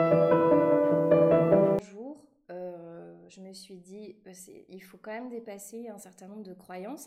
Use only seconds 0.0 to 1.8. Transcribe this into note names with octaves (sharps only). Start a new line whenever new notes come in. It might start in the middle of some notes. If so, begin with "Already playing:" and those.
Already playing: E3 E5
E3 D5
E3 B4
D4
D4
E3
E3 D5
E3 E5
G3 D5